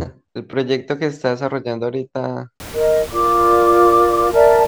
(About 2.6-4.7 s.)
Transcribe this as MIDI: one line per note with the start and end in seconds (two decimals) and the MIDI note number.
2.74 3.01 70
2.74 3.01 75
3.11 4.29 65
3.11 4.29 70
3.11 4.29 74
3.11 4.29 86
4.33 4.63 70
4.33 4.63 74
4.33 4.63 76
4.33 4.63 81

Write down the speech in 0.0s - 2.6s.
El proyecto que está desarrollando ahorita